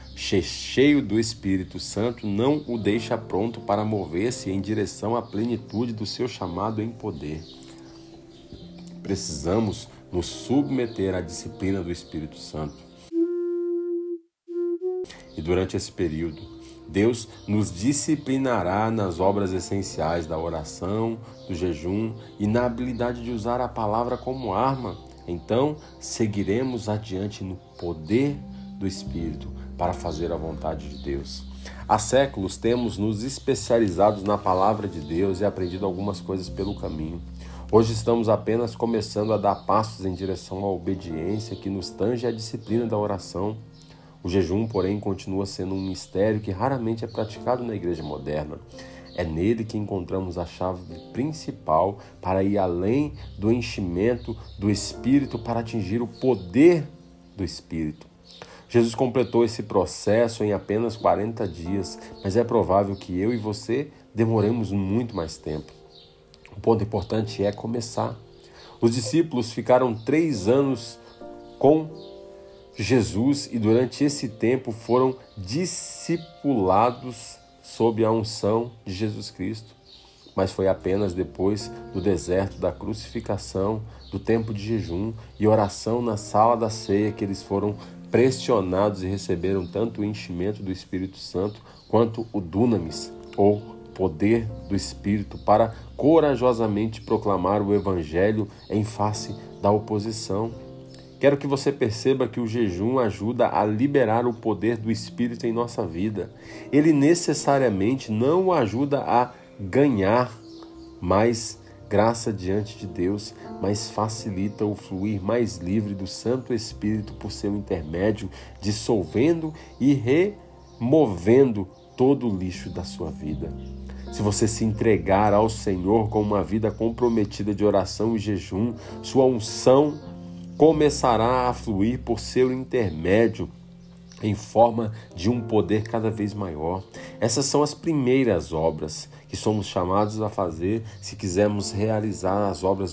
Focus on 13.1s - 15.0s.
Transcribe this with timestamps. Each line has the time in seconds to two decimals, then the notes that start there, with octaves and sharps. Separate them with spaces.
13.11 E4
13.21 F4
14.48 F4
14.80 F#4